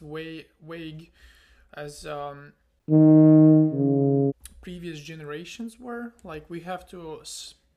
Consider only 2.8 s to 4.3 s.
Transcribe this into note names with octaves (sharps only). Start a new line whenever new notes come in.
D#3
C#3